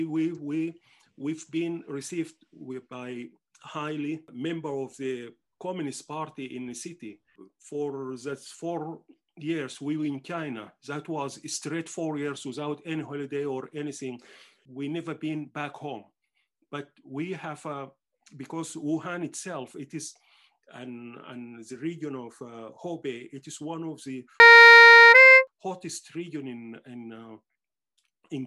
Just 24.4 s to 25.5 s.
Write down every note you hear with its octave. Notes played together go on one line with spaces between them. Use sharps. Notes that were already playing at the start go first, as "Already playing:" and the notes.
Already playing: A#4
C5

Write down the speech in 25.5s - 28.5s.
hottest region in, in, uh, in